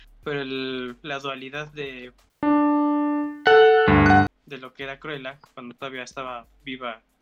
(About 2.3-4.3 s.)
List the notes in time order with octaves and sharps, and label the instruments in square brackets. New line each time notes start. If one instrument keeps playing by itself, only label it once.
[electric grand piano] D4
[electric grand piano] A4 [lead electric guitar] F#5
[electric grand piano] D2 [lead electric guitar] G2
[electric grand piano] F#5 F#6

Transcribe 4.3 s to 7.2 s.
de lo que era Cruella cuando todavía estaba viva